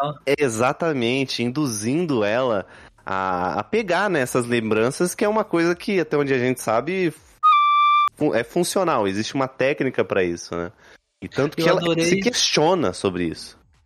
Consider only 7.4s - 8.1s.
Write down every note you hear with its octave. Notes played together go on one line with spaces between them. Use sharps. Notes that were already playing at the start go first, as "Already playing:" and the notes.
D#6
D6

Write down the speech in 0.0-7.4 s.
É, exatamente, induzindo ela a, a pegar nessas lembranças, que é uma coisa que, até onde a gente sabe,